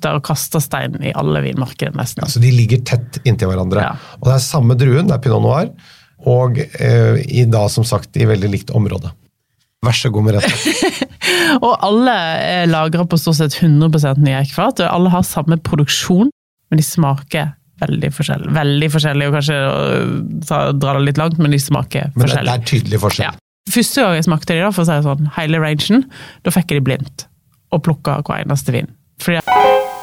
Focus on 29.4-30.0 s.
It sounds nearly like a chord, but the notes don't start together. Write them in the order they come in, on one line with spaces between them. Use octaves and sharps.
F#5 B5 G#4 G5 C5